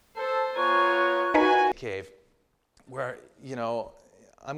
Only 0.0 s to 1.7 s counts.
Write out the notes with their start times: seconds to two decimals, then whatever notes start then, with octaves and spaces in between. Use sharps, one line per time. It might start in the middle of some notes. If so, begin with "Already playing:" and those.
0.16 A4 C5
0.56 B3 F4 C#5 G#5 A#5 C#6 F#6
1.34 D#4 F#4 A#4 B4 G#5